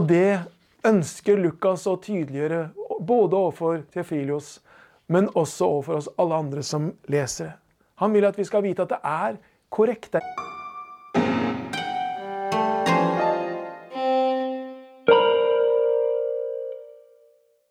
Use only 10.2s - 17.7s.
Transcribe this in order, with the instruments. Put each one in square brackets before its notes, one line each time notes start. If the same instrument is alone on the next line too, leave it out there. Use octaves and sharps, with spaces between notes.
[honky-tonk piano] F#5
D6
G#1 C#2 F#2 A#2 C4 G#4
[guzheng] F#5 G5
[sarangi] G3
[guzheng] A3
[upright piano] E3 F3 C#4 [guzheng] C5 G#5 A#5
[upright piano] F4 D#5 A5
[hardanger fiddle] C4
[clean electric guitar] A#4 C5 D5 A#5 B5